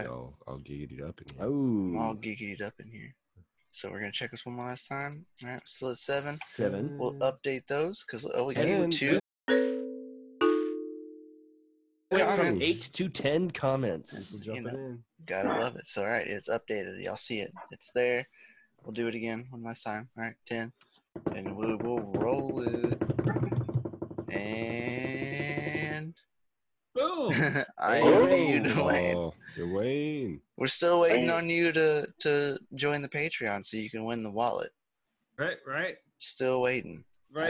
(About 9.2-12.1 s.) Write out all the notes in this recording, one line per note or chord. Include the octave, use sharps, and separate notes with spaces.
C4 A4 B4 C#5
D#4 F4 A4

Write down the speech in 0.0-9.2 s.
got all, all giggity up in here. I'm all Oh, giggity up in here. So we're gonna check this one more last time. All right. Still at seven. seven. We'll update those because oh, we got Ten. We two